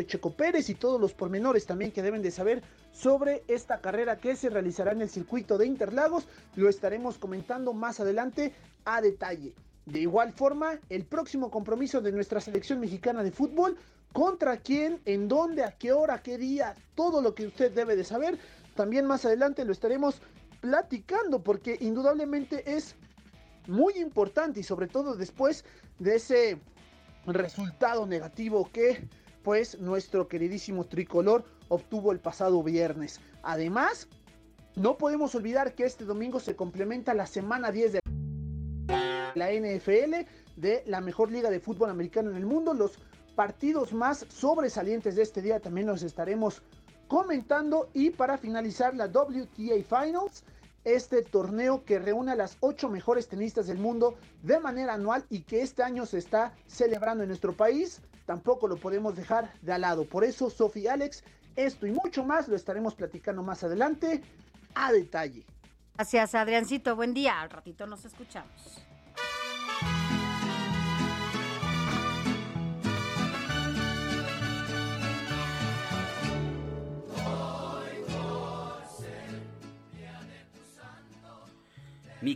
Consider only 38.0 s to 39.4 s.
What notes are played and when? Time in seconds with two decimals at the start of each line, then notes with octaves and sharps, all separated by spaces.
38.06 D2
38.89 C3 C4 F#4 G5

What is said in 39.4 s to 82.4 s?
la NFL, de la mejor liga de fútbol americano en el mundo. Los partidos más sobresalientes de este día también los estaremos comentando. Y para finalizar la WTA Finals, este torneo que reúne a las ocho mejores tenistas del mundo de manera anual y que este año se está celebrando en nuestro país, tampoco lo podemos dejar de al lado. Por eso, Sofía Alex, esto y mucho más lo estaremos platicando más adelante a detalle. Gracias, Adriancito. Buen día. Al ratito nos escuchamos. Mi